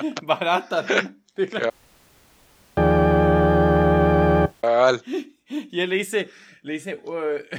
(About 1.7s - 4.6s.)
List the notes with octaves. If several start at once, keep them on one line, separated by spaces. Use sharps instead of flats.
D#2 F3 G#4 D5 G5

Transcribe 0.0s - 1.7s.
barata.